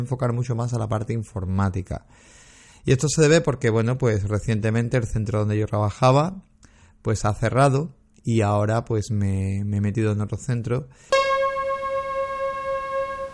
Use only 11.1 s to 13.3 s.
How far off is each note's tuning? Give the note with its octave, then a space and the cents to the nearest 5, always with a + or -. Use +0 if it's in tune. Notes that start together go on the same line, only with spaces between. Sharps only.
C#5 -35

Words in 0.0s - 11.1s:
enfocar mucho más a la parte informática. Y esto se debe porque bueno pues recientemente el centro donde yo trabajaba pues ha cerrado y ahora pues me, me he metido en otro centro